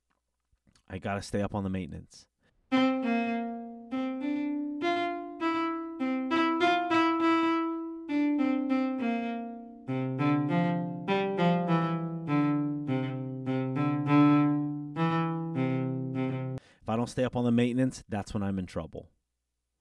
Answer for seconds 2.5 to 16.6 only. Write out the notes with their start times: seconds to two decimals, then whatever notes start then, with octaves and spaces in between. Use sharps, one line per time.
2.72 C4
3.03 A#3
3.91 C4
4.21 D4
4.82 F4
5.40 E4
6.00 C4
6.31 E4
6.60 F4
6.90 E4
7.20 E4
8.09 D4
8.39 C4
8.70 C4
8.99 A#3
9.88 C3
10.19 D3
10.48 F3
11.08 G3
11.38 F3
11.67 E3
12.28 D3
12.87 C3
13.46 C3
13.76 D3
14.07 D3
14.96 E3
15.55 C3
16.15 C3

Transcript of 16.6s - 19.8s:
If I don't stay up on the maintenance, that's when I'm in trouble.